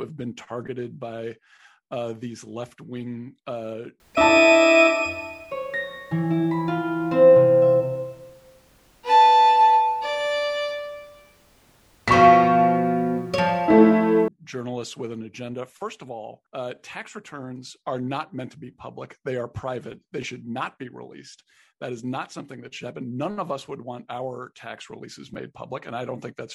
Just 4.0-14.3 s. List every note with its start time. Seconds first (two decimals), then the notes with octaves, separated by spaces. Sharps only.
4.17 D4 E4 D#5 E5 A5 D6 D#7
5.51 C#5
5.74 A#6
6.11 E3
6.30 E4
6.51 B5
6.68 F4
7.11 C4
7.36 C3
7.62 E5
9.04 B4 A5
10.02 D5
12.08 B2 F3 C#6 B6
13.34 F3 C#5
13.68 A3 E4